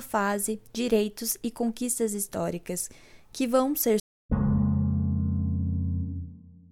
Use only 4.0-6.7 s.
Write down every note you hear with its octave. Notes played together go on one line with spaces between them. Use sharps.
F2 C#3 G#3 A#3